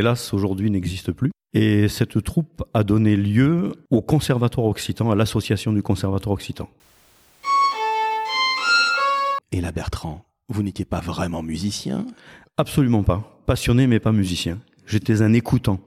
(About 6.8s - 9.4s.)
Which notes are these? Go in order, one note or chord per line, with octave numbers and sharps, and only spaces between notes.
C#6
A4
C6
E6 F6
C#5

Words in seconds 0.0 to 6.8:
hélas aujourd'hui n'existe plus. Et cette troupe a donné lieu au Conservatoire Occitan, à l'association du Conservatoire Occitan.